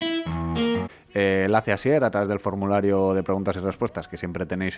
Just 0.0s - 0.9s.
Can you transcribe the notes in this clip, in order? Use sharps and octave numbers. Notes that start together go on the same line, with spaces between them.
E4
E2
A#3
F#2